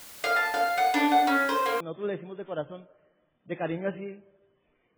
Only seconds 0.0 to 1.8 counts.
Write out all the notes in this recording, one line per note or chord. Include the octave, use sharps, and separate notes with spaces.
F5
A5
F5
F#5
D4
F#5
C#4
C5
A#3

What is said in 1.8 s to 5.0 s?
Nosotros le decimos de corazón, de cariño así,